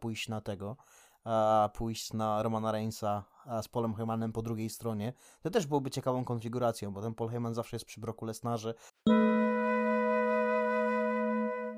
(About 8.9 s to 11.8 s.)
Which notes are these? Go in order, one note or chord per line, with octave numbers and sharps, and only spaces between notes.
A3 B4 D#5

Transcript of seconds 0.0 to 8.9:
pójść na tego, pójść na Romana Reignsa z Polem Heymanem po drugiej stronie, to też byłoby ciekawą konfiguracją, bo ten Paul Heyman zawsze jest przy Broku Lesnarze,